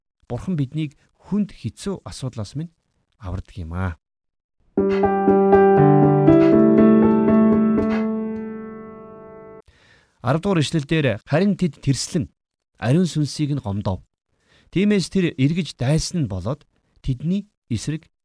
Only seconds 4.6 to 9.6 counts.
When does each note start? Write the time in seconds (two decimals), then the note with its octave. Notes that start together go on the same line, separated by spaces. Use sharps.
4.77 G3
5.03 G4
5.27 G3
5.52 G4
5.77 D3
6.02 G3
6.27 E4
6.52 A3
6.78 A3
7.02 A4
7.28 A3
7.52 A3
7.78 A3